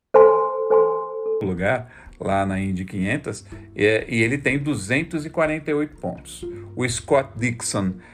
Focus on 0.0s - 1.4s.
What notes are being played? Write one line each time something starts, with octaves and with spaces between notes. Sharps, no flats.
A4 C5 G#5 C6
A4 C5 G#5 C6
A4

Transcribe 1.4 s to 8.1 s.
lugar lá na Indy 500 e, e ele tem 248 pontos. O Scott Dixon